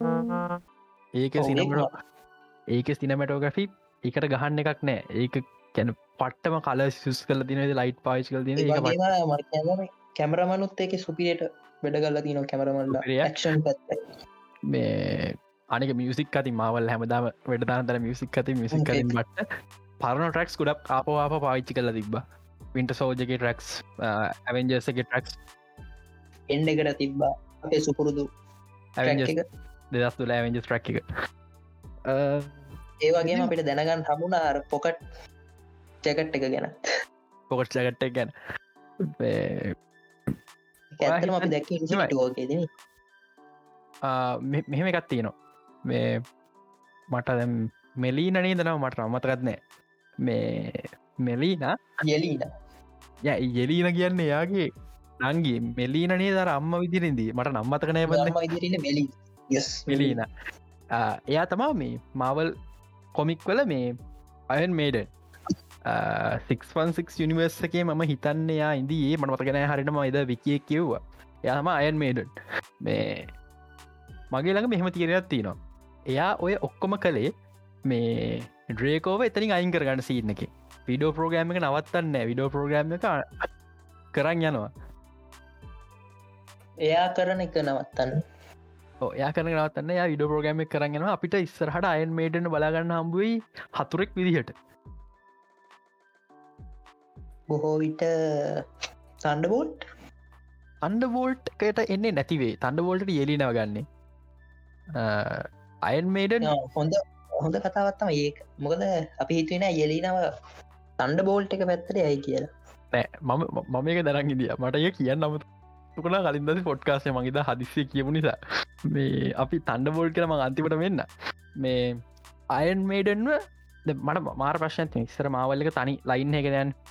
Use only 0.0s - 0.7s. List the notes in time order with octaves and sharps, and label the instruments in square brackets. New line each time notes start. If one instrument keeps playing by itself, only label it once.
[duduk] E3 [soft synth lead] A#3
[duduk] F3
F3